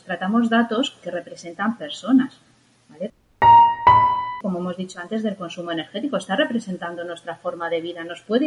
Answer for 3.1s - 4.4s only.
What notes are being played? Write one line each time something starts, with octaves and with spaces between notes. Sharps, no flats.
A#5
B5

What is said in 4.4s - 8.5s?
Como hemos dicho antes del consumo energético, está representando nuestra forma de vida, nos puede